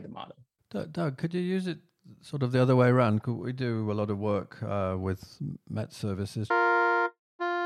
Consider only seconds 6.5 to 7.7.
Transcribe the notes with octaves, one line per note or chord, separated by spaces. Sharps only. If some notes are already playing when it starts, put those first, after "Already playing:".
Already playing: F4 A#4
F4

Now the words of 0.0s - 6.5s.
the model. Doug, could you use it sort of the other way around? Could We do a lot of work uh, with Met services